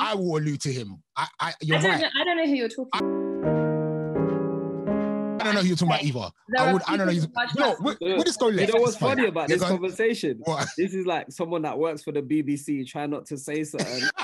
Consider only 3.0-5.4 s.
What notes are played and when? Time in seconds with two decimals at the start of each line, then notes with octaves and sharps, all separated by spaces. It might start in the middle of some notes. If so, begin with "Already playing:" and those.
Already playing: G3 C#4 E4
3.43 D#3 A#3 D#4 A#4
4.15 E3 G3 C#4 G#4
4.87 G#3 C#4 G#4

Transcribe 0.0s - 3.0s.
I will allude to him. I, I you're I don't right. know, I don't know who you're talking about.